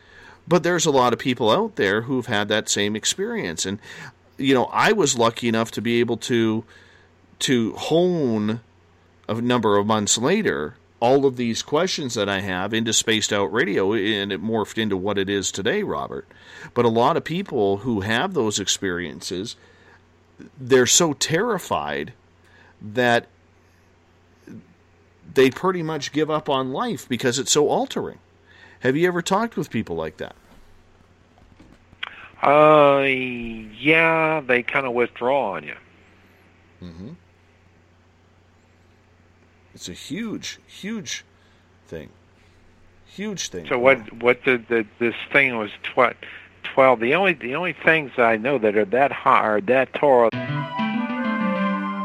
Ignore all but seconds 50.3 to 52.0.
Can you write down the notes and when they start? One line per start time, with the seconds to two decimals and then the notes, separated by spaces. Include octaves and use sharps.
50.33 B2 E5
50.48 D3
50.53 B5
50.73 G5
50.79 A3
50.94 B3 D4
51.10 B3
51.15 C5
51.25 A3
51.36 D4
51.41 G3
51.55 G3 C6
51.76 C6